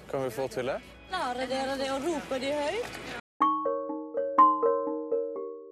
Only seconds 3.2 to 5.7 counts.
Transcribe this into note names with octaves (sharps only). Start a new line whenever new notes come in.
D#4 C#6
A#4 C#5
D#4
A#4 C#5
D#4 C6
A#4 C#5
D#4
A#4 C#5
G4